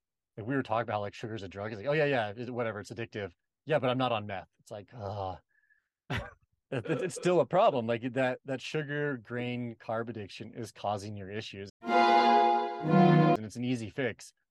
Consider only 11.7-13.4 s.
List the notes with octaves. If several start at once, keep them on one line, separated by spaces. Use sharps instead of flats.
A#3 F4 G#4 B4 F5
D#3 F#3 B3 F4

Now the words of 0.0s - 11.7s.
like we were talking about like sugar is a drug it's like oh yeah yeah whatever it's addictive yeah but i'm not on meth it's like uh it's still a problem like that that sugar grain carb addiction is causing your issues